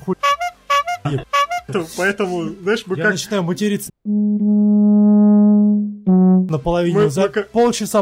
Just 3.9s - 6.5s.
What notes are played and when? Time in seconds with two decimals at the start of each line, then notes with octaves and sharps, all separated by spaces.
4.06 G#3
4.40 G#3
6.07 F#3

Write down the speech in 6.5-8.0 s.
на половине. Мы, За мы как... полчаса